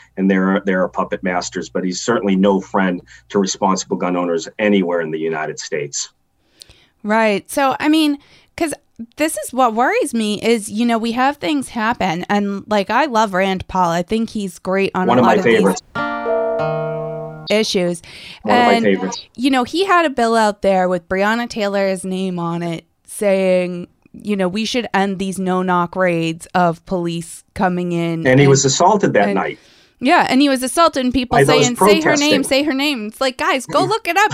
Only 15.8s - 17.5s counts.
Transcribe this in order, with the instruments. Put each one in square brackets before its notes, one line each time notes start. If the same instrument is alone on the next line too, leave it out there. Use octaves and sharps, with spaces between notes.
[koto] A#3 D4
[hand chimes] A#4 E5
[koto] D#3